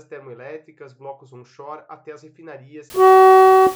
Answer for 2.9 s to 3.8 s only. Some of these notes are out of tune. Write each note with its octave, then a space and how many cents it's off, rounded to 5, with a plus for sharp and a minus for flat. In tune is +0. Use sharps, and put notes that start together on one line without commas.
F#4 +35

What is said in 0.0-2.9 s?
termoelétricas, blocos onshore, até as refinarias,